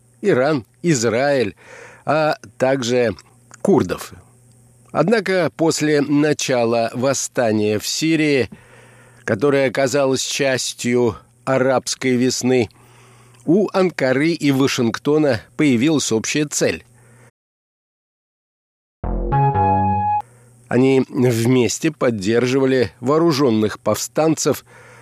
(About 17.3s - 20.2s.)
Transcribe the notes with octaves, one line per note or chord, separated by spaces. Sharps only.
F1
C#3 G#5
G2 G#5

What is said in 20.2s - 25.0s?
Они вместе поддерживали вооруженных повстанцев,